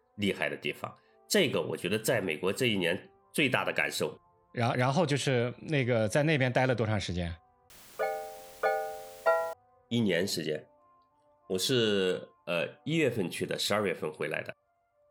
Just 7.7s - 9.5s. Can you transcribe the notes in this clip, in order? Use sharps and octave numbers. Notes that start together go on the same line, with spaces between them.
A4 C5 D#5 G5
A4 C5 D#5 G5
B4 E5 G#5 B5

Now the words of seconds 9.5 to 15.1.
一年时间。我是呃一月份去的，十二月份回来的。